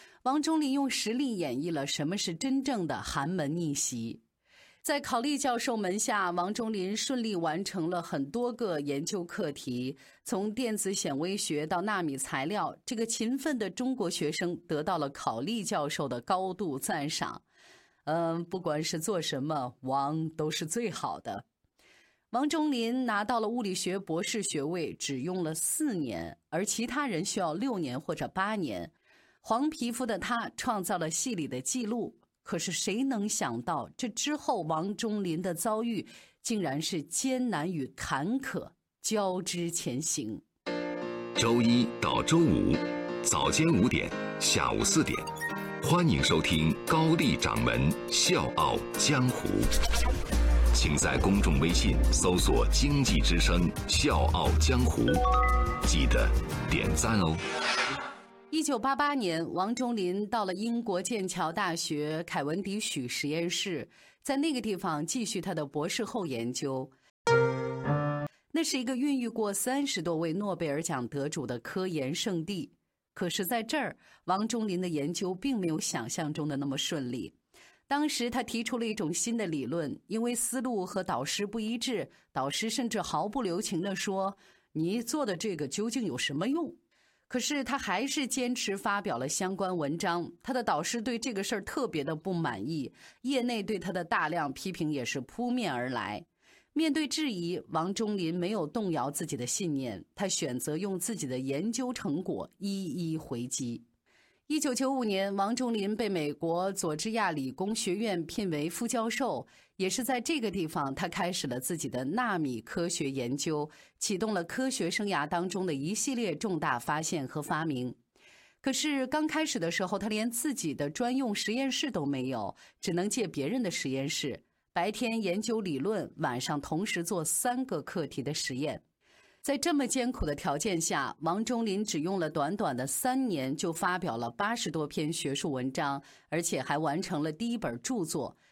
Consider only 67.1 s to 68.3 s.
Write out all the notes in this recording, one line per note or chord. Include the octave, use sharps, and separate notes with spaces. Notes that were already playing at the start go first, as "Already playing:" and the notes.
C3 A#4
D3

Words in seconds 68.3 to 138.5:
那是一个孕育过三十多位诺贝尔奖得主的科研圣地。可是，在这儿，王中林的研究并没有想象中的那么顺利。当时他提出了一种新的理论，因为思路和导师不一致，导师甚至毫不留情地说：“你做的这个究竟有什么用？”可是他还是坚持发表了相关文章。他的导师对这个事儿特别的不满意，业内对他的大量批评也是扑面而来。面对质疑，王中林没有动摇自己的信念，他选择用自己的研究成果一一回击。一九九五年，王中林被美国佐治亚理工学院聘为副教授，也是在这个地方，他开始了自己的纳米科学研究，启动了科学生涯当中的一系列重大发现和发明。可是刚开始的时候，他连自己的专用实验室都没有，只能借别人的实验室，白天研究理论，晚上同时做三个课题的实验。在这么艰苦的条件下，王中林只用了短短的三年就发表了八十多篇学术文章，而且还完成了第一本著作